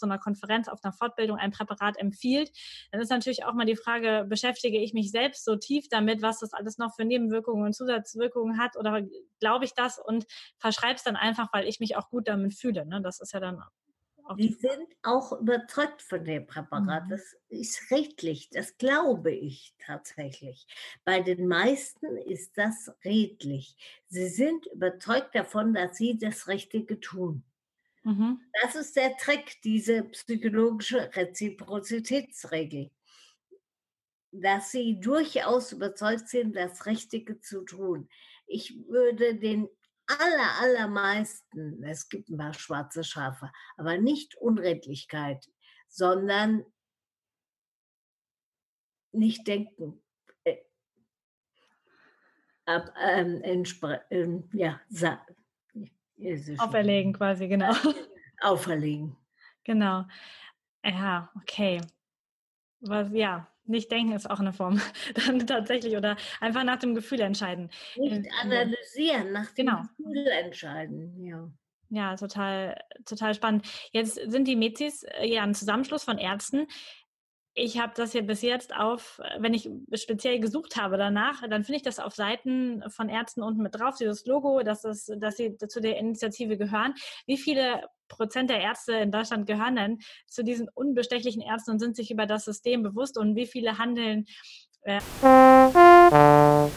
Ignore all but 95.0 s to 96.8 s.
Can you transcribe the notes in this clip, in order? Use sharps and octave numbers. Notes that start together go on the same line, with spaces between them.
C4
F4
D3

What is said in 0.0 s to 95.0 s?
einer Konferenz, auf einer Fortbildung ein Präparat empfiehlt. Dann ist natürlich auch mal die Frage, beschäftige ich mich selbst so tief damit, was das alles noch für Nebenwirkungen und Zusatzwirkungen hat oder glaube ich das und verschreibe es dann einfach, weil ich mich auch gut damit fühle. Ne? Das ist ja dann die sind auch überzeugt von dem Präparat. Mhm. Das ist redlich, das glaube ich tatsächlich. Bei den meisten ist das redlich. Sie sind überzeugt davon, dass sie das Richtige tun. Mhm. Das ist der Trick, diese psychologische Reziprozitätsregel. Dass sie durchaus überzeugt sind, das Richtige zu tun. Ich würde den aller, allermeisten, es gibt ein paar schwarze Schafe, aber nicht Unredlichkeit, sondern nicht denken. Äh, ab, ähm, ähm, ja, Auferlegen quasi, genau. Auferlegen. Genau. Ja, okay. Was, ja, nicht denken ist auch eine Form dann tatsächlich oder einfach nach dem Gefühl entscheiden. Nicht analysieren, nach dem genau. Gefühl entscheiden, ja. Ja, total, total spannend. Jetzt sind die Mezis äh, ja ein Zusammenschluss von Ärzten. Ich habe das hier bis jetzt auf, wenn ich speziell gesucht habe danach, dann finde ich das auf Seiten von Ärzten unten mit drauf, dieses Logo, dass, es, dass sie zu der Initiative gehören. Wie viele Prozent der Ärzte in Deutschland gehören denn zu diesen unbestechlichen Ärzten und sind sich über das System bewusst und wie viele handeln äh,